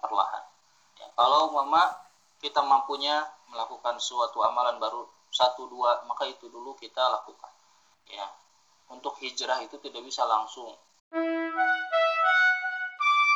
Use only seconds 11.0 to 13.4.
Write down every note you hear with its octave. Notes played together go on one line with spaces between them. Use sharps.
E4
F#5
E5
F#5
F#5
D6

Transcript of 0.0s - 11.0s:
perlahan. Ya, kalau mama kita mampunya melakukan suatu amalan baru satu dua maka itu dulu kita lakukan. Ya, untuk hijrah itu tidak bisa langsung